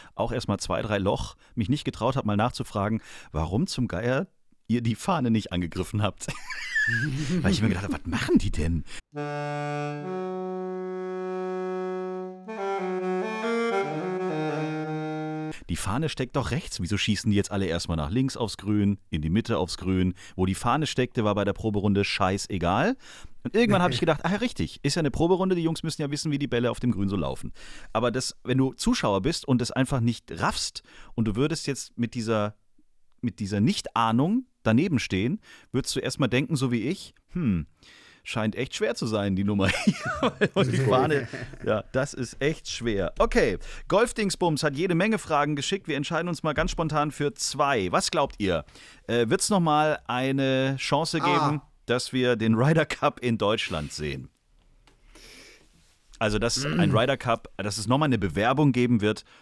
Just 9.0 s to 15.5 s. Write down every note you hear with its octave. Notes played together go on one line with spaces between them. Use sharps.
D3
F#3
A3
G3
F#3
F#3
A3
A#3
G3
D3
D#3
F#3
F#3
D#3
D3
D#3
D#3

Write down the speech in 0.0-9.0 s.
auch erstmal zwei, drei Loch mich nicht getraut habe, mal nachzufragen, warum zum Geier ihr die Fahne nicht angegriffen habt. Weil ich mir gedacht habe, was machen die denn?